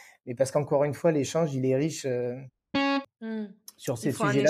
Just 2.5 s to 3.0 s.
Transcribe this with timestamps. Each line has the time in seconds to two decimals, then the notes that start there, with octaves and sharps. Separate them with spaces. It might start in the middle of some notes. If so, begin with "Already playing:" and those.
2.75 C#4